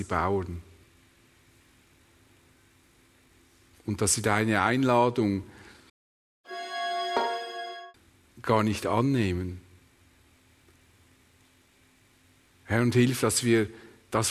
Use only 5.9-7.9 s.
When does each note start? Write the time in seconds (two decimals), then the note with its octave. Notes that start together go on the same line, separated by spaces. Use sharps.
6.49 F#4 F5 G#6
7.17 A#4